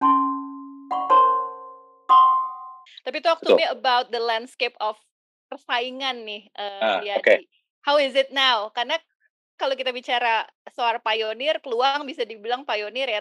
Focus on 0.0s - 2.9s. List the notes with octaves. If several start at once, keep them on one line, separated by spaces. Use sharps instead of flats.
C#4 A5 C6
F#5 B5 C#6
A#4 C5 C#5 A5 C6
F#5 G5 C6 C#6 D#6